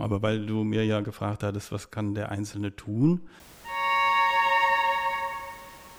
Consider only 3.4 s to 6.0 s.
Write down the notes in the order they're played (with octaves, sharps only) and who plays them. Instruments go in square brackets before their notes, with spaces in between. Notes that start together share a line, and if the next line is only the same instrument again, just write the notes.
[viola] C#5 A#5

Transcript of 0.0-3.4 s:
Aber weil du mir ja gefragt hattest, was kann der Einzelne tun,